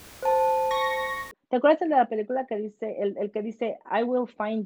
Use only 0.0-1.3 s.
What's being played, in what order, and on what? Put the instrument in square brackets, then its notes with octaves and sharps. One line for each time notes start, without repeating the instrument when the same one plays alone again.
[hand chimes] C5 A5
[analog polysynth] C#6 A#6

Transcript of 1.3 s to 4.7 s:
¿Te acuerdas el de la película que dice, el, el que dice, I will find